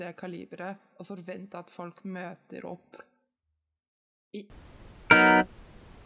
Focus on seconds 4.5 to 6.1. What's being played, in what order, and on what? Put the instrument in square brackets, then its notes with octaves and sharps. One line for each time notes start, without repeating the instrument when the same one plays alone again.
[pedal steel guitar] F#3 B3 D#4 A#4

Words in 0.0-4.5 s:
det kaliberet, å forvente at folk møter opp I,